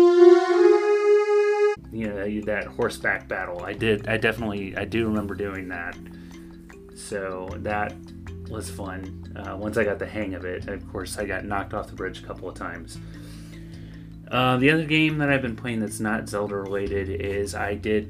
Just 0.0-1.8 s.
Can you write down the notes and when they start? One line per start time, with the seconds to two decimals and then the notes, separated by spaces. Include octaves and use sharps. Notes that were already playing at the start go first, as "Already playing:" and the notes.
Already playing: F4
0.14 F#4
0.49 G#4